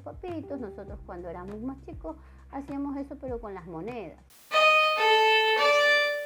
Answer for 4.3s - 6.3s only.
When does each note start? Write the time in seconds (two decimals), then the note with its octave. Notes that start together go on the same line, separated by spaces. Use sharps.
4.52 D#5
4.97 A4
5.58 D5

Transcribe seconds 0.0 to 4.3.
papitos. Nosotros cuando éramos más chicos hacíamos eso pero con las monedas.